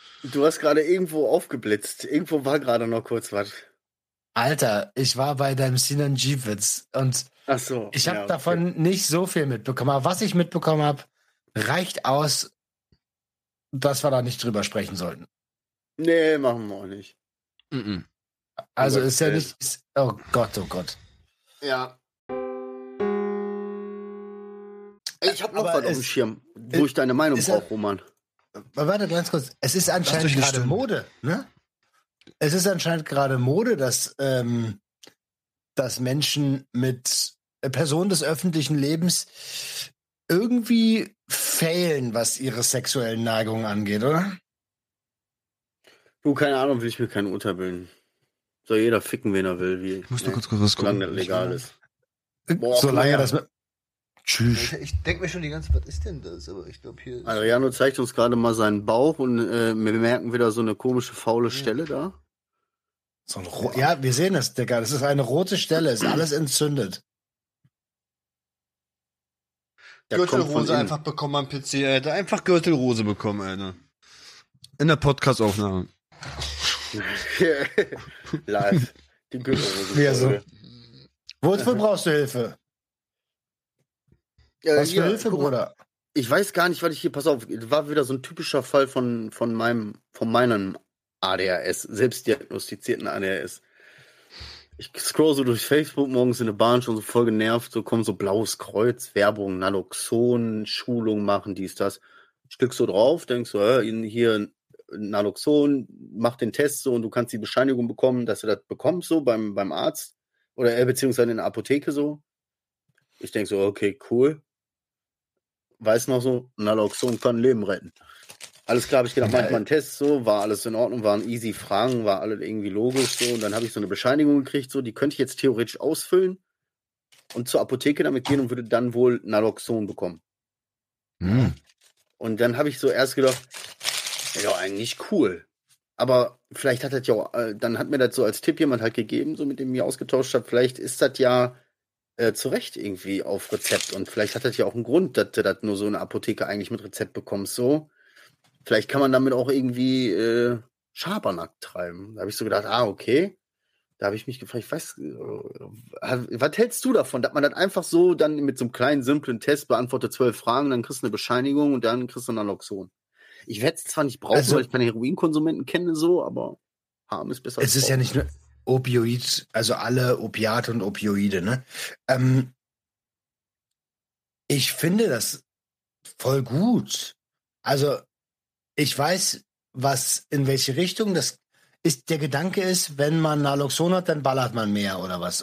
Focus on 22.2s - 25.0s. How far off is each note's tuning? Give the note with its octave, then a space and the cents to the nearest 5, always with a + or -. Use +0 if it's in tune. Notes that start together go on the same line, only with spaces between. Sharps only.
C4 -35 G4 +0
G#3 -30 F#4 +0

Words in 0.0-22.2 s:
du hast gerade irgendwo aufgeblitzt. Irgendwo war gerade noch kurz was. Alter, ich war bei deinem Sinan G-Witz und Ach so. ich habe ja, okay. davon nicht so viel mitbekommen. Aber was ich mitbekommen habe, reicht aus, dass wir da nicht drüber sprechen sollten. Nee, machen wir auch nicht. Mhm. Also ist ja ey. nicht. Ist, oh Gott, oh Gott. Ja.